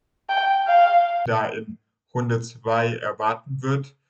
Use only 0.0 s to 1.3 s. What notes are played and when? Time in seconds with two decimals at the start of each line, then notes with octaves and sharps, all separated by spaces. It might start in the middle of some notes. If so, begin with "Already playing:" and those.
0.29 G5
0.67 F5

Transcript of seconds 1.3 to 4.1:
da in Runde 2 erwarten wird,